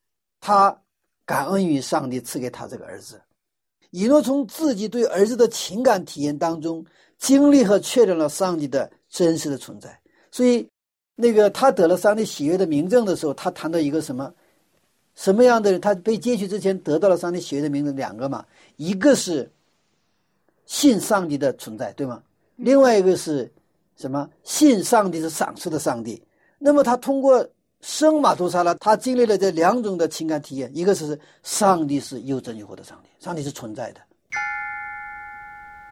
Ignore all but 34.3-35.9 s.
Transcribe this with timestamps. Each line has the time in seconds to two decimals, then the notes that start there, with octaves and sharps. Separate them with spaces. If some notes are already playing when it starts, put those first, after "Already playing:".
34.32 G#5 F6 F#6 A6 C7 C#7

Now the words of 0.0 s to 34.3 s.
他感恩于上帝赐给他这个儿子。以诺从自己对儿子的情感体验当中，经历和确认了上帝的真实的存在。所以，那个他得了上帝喜悦的名证的时候，他谈到一个什么什么样的人？他被接去之前得到了上帝喜悦的名证，两个嘛，一个是信上帝的存在，对吗？另外一个是什么？信上帝是赏赐的上帝。那么他通过生马图沙拉，他经历了这两种的情感体验，一个是上帝是又真又活的上帝，上帝是存在的，